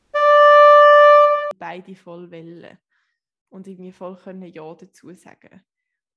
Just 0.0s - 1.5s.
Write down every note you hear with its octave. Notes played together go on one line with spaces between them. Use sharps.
D5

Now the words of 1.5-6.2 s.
beide voll wollen und irgendwie voll können Ja dazu sagen.